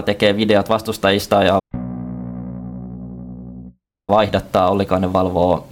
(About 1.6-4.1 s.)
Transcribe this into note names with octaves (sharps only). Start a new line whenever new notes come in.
C2 B2 F#3 B3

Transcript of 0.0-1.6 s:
tekee videot vastustajista ja